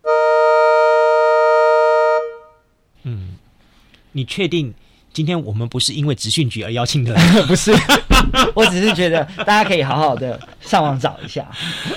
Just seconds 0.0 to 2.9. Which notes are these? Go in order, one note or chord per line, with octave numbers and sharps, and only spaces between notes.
A#4 D#5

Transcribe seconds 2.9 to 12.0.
嗯，你确定今天我们不是因为职训局而邀请的？不是，我只是觉得大家可以好好的上网找一下。